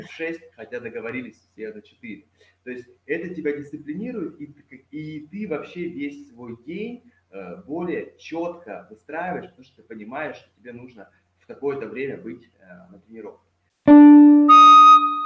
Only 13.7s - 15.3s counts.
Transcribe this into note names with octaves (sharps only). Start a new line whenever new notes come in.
D4
D#6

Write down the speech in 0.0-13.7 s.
в 6, хотя договорились все на 4. То есть это тебя дисциплинирует, и, и ты вообще весь свой день э, более четко выстраиваешь, потому что ты понимаешь, что тебе нужно в какое-то время быть э, на тренировке.